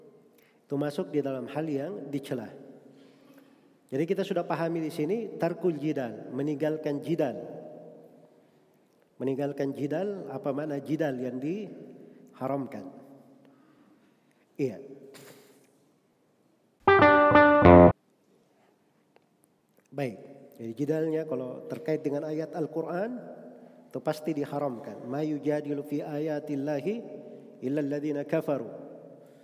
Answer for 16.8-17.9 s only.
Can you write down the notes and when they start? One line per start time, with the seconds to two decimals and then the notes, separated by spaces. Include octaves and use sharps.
16.87 G4
17.02 D4
17.35 D4
17.65 F2